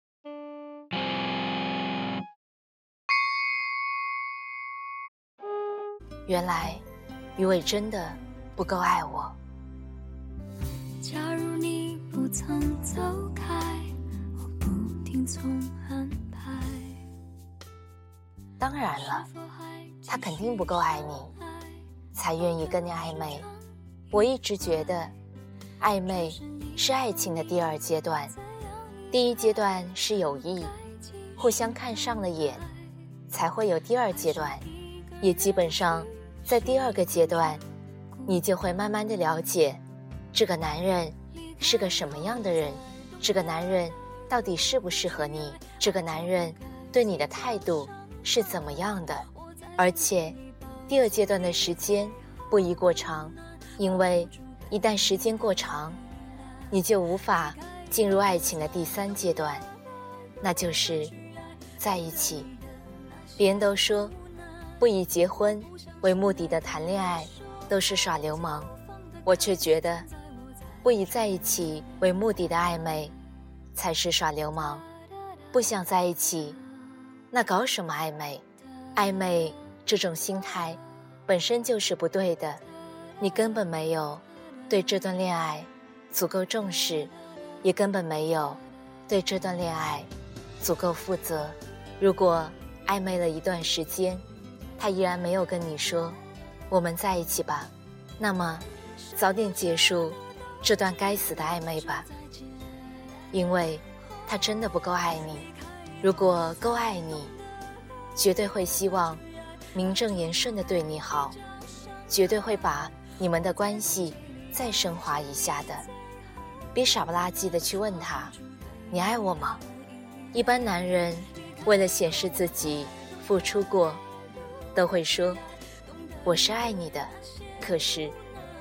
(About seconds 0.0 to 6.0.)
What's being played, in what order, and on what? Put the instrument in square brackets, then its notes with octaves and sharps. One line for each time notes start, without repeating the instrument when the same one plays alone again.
[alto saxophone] D4
[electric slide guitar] F3 G3 C4 [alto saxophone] G#5
[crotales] C#6 C7 C#7
[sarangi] G#4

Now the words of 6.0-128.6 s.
：“原来，余伟真的不够爱我。”假如你。不曾走开，我不听从安排。当然了，他肯定不够爱你，才愿意跟你暧昧。我一直觉得，暧昧是爱情的第二阶段，第一阶段是友谊，互相看上了眼，才会有第二阶段。也基本上在第二个阶段，你就会慢慢的了解这个男人。是个什么样的人？这个男人到底适不适合你？这个男人对你的态度是怎么样的？而且，第二阶段的时间不宜过长，因为一旦时间过长，你就无法进入爱情的第三阶段，那就是在一起。别人都说，不以结婚为目的的谈恋爱都是耍流氓，我却觉得。不以在一起为目的的暧昧，才是耍流氓。不想在一起，那搞什么暧昧？暧昧这种心态，本身就是不对的。你根本没有对这段恋爱足够重视，也根本没有对这段恋爱足够负责。如果暧昧了一段时间，他依然没有跟你说“我们在一起吧”，那么早点结束。这段该死的暧昧吧，因为他真的不够爱你。如果够爱你，绝对会希望名正言顺的对你好，绝对会把你们的关系再升华一下的。别傻不拉几的去问他，你爱我吗？一般男人为了显示自己付出过，都会说我是爱你的。可是，